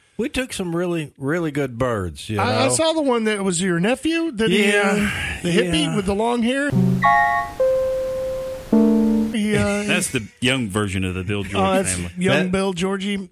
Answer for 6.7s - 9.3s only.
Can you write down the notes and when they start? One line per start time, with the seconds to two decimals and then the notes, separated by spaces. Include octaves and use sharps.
6.72 C3 F#3
7.02 F5 G#5 C#6 A#6 B6
7.60 C5
8.72 A3 D4 A#4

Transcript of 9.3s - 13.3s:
He, uh, That's the young version of the Bill George Oh, that's family. young That- Bill Georgie.